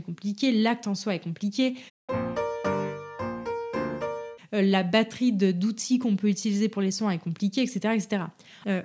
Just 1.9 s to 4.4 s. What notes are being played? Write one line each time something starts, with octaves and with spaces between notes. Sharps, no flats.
A#1 A#2 F3 C4 C5
A#4 D5
G1 G2 D3 G3 A#4 D5
A#1 A#2 F3 C5
A#4
D2 D3 F3 A#3 D4 C5
A#4 D5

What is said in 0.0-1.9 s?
compliquée, l'acte en soi est compliqué,